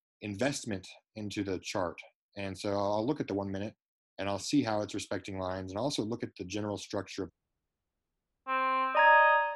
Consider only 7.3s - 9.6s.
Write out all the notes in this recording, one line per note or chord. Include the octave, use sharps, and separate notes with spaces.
C4
D5 D#5 A#5 G#6